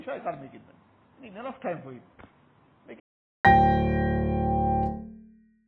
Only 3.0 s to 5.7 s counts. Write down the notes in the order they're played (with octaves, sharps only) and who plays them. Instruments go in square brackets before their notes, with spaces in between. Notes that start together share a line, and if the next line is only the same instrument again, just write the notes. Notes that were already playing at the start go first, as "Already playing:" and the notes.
[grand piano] D1 G5 A#6